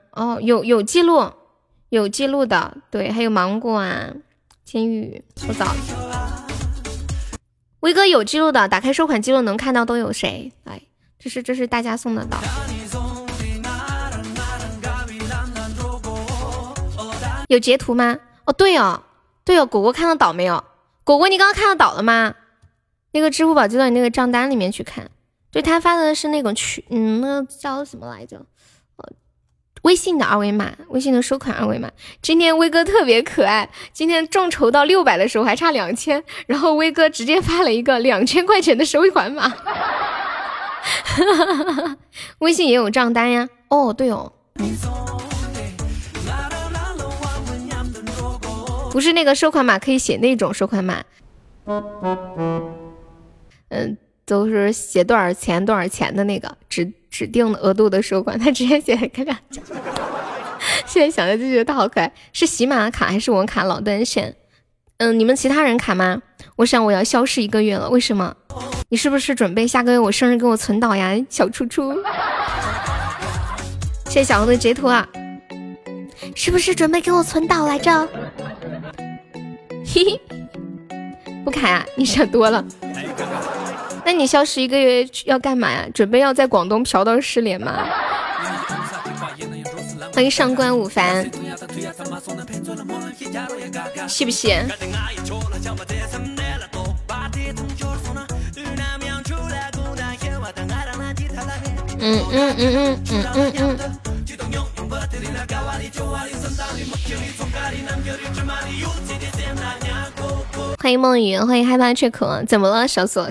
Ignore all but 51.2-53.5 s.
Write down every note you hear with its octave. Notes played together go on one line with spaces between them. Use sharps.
G#3
F#3
E3